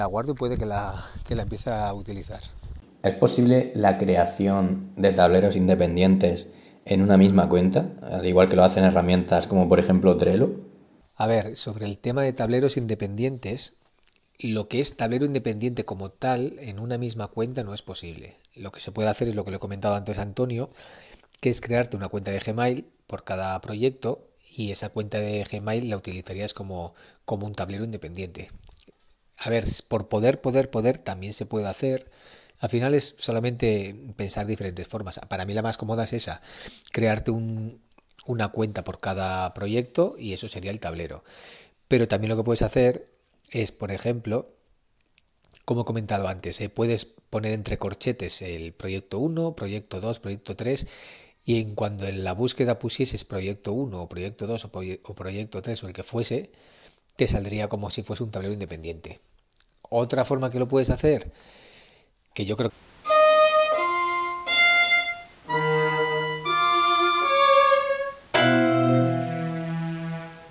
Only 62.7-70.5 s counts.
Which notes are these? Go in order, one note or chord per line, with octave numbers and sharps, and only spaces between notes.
D#5
F4
F5
D#3 B5
F4 D6
C#5
B2 E4 C5 F5 F#5
E3